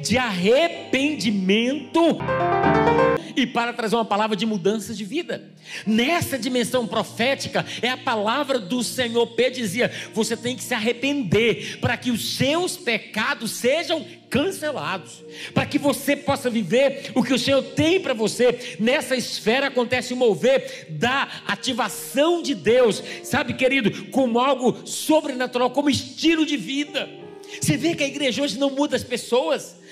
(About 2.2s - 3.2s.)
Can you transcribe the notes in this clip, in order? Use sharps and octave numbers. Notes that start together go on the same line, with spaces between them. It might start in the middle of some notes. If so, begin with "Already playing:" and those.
Already playing: E2 C3 G3
C5
F4
G4
E2 D3 A3 G4
A4
A#4
C5